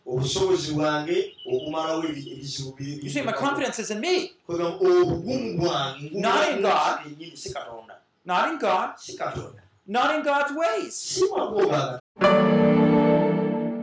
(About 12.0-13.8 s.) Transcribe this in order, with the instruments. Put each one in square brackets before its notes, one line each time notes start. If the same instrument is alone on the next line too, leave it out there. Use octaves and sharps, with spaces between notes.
[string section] E3 A#3 D4 [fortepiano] F#3 D5 [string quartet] G3 A4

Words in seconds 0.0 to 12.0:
obusobozi bwange okumalawo ebi- ebizibu bi- You see, my confidence is in me, kwegamba obugumu bwange Not in God. ennyini si katonda not in God, not in God's ways.